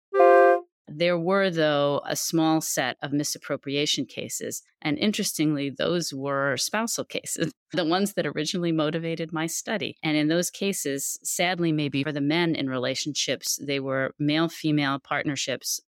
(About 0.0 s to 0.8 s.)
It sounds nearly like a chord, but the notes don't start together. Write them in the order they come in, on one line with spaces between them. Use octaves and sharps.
G4 C5 F4